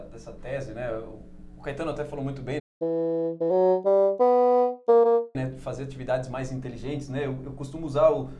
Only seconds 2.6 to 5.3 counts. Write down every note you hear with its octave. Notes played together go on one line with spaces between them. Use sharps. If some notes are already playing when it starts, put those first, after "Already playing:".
E3
E3
F#3
G3
B3
A#3
A#3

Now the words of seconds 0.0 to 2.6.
dessa tese, né? O Caetano até falou muito bem,